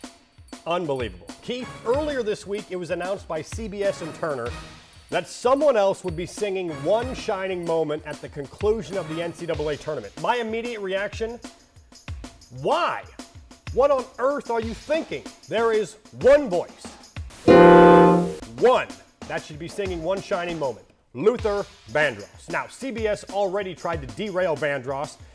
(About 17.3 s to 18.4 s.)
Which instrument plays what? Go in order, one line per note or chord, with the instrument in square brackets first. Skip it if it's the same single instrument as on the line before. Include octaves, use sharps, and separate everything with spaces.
[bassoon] D#2 [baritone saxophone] F3 [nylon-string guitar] C4 F4 [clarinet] B4